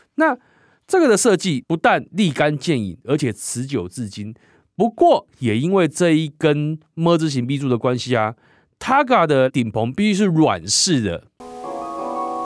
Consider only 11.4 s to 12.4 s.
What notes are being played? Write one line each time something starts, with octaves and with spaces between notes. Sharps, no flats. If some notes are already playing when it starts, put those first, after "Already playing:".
Already playing: G#3 B3
F3 A#3 C#4 E4 D6
D#6
G3 B3 D4 D6
C#6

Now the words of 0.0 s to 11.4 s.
那这个的设计不但立竿见影，而且持久至今。不过也因为这一根 ㄇ 字形 V 柱的关系啊，Targa 的顶棚必须是软式的。